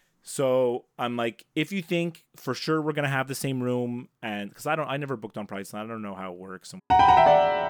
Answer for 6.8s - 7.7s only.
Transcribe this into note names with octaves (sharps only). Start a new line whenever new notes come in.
F#5 A#5
G5 B5
F#5 A#5
E5 G5
D5 F#5